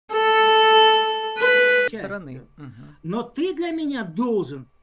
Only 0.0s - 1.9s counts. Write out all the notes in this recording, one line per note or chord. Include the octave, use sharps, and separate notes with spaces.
A4
B4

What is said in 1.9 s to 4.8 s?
счастье. стороны. Угу. Но ты для меня должен